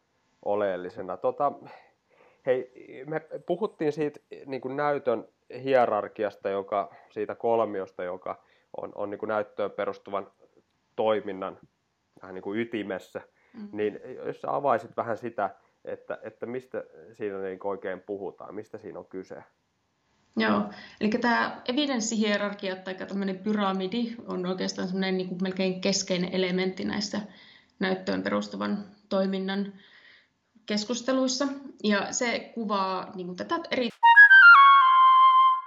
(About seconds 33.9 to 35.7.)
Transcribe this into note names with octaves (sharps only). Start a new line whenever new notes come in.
A#5
G#6
G6
F6
C#6
C6